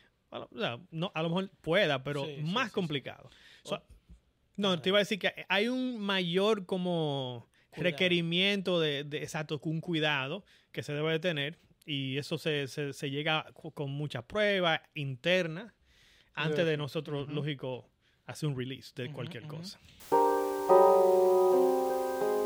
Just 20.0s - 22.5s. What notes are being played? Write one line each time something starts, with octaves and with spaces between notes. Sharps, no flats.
D4 G4 A#4 C5
F#3 G3 A4 D#5
C4
C5
G#3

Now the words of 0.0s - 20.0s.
O sea, no, a lo mejor pueda, pero Sí, más sí, complicado. No, te iba a decir que hay un mayor como Cuidado. requerimiento de, de- exacto, un cuidado que se debe de tener y eso se, se- se llega con muchas pruebas internas antes de nosotros, lógico, hacer un release de cualquier cosa.